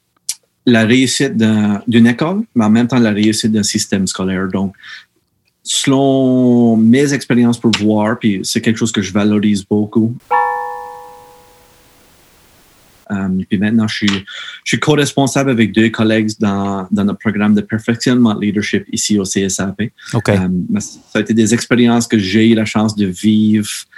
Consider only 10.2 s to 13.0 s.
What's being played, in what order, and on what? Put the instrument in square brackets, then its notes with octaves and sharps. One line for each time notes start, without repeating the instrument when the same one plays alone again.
[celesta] B4 G#5 A#5 B5 C#6 A6